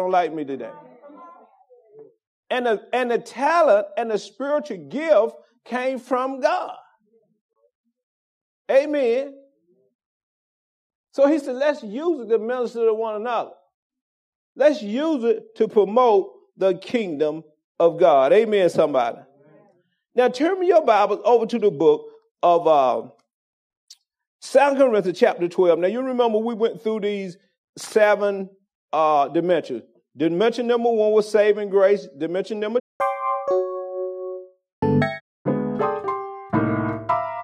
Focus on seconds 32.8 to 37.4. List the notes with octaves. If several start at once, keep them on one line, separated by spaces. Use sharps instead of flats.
C#5 G5 C6 D6
F#4 C#5
G2 D3 G#3 B3 A4 A5
E5 G5 G#6 A#6 C#7
D2 G#3 B3
G#4 A4 D5 G5 C6 D#6
G4 C6
C2 A2 A#3 D#4 E4
E5 F5 A#5 B5 D6 E6